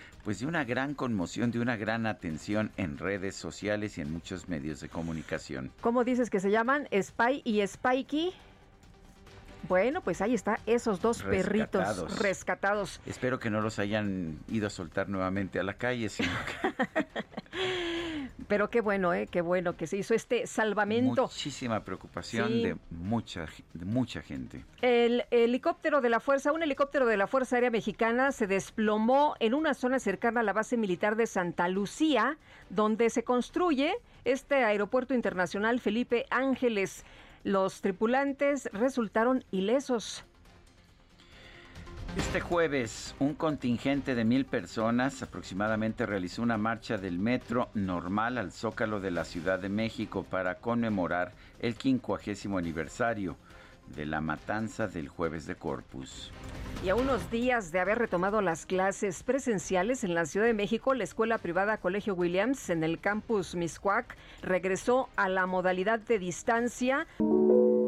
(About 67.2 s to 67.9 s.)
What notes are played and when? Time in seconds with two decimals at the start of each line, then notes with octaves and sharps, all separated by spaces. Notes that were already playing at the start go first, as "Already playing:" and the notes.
Already playing: A3 D#4
67.31 F#4
67.50 B4